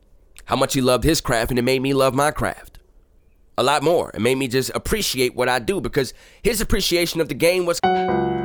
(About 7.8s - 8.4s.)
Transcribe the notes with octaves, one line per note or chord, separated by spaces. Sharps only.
F#3 F#5
C#2